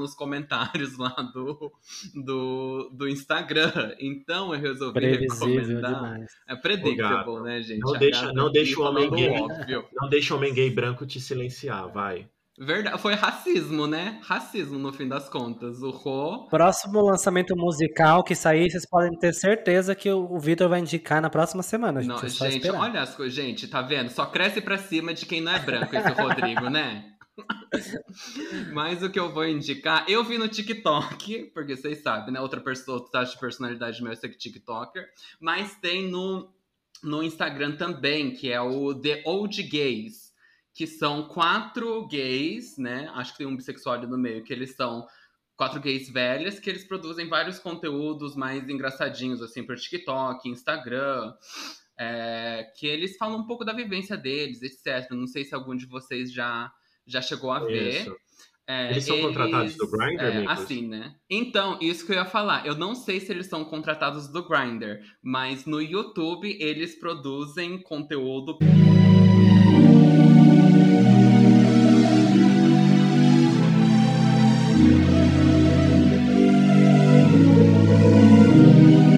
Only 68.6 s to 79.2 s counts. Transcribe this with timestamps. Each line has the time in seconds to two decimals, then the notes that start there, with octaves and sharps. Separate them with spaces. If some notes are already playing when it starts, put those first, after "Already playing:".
Already playing: G#2 D#3 F#3
68.73 B5
69.36 A#5
69.66 D#3 F#3 A#3 D4 G5
69.98 F#5
70.91 B2 G3 A#3 D#4 F#5
71.55 E5
71.86 F5
72.17 D3 G3 B3 E4 F#5
73.12 G#5
73.42 C3 E3 A3 A5
73.74 G5
74.36 A#5
74.68 F2 C#3 F#3 B3 D#4 A5
75.00 E5
75.92 D3 G3 B3
76.24 F5
76.56 E5
76.87 B4
77.18 G#2 E3 A3 C#4 A#4
77.80 B4
78.12 F5
78.43 C3 D#3 G3 B3 D#4 F5
78.75 F#5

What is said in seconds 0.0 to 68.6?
nos comentários lá do, do, do Instagram. Então eu resolvi Previsível recomendar. Demais. É predictable, né, gente? Não deixa, não deixa o homem gay. Óbvio. Não deixa o homem gay branco te silenciar, vai. Verdade, foi racismo, né? Racismo no fim das contas. O Rô. Próximo lançamento musical que sair, vocês podem ter certeza que o Vitor vai indicar na próxima semana. Gente, não, gente olha as coisas. Gente, tá vendo? Só cresce pra cima de quem não é branco, esse Rodrigo, né? Mas o que eu vou indicar, eu vi no TikTok, porque vocês sabem, né? Outra pessoa, outra de personalidade meu é ser TikToker, mas tem no, no Instagram também, que é o The Old Gays, que são quatro gays, né? Acho que tem um bissexual ali no meio, que eles são quatro gays velhas, que eles produzem vários conteúdos mais engraçadinhos, assim, por TikTok, Instagram. É, que eles falam um pouco da vivência deles, etc. Não sei se algum de vocês já já chegou a ver. É, Eles são contratados do Grindr, é? Assim, né? Então, isso que eu ia falar. Eu não sei se eles são contratados do Grindr, mas no YouTube eles produzem conteúdo